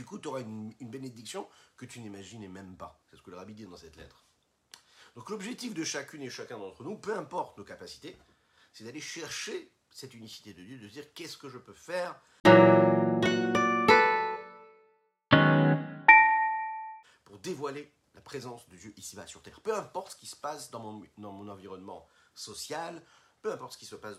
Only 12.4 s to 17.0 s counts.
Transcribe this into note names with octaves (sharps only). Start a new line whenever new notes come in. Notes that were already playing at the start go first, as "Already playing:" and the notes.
A#2 E3 F#3 A#3
F#4 F#5
D5
A4 B4
D#3 F#3 G#3 B3 C#4
A5 A#6 D7